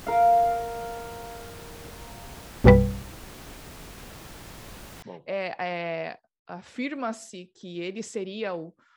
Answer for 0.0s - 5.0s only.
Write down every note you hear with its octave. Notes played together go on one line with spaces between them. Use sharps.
A#4 F5
A#1 F#2 B2 G3 B4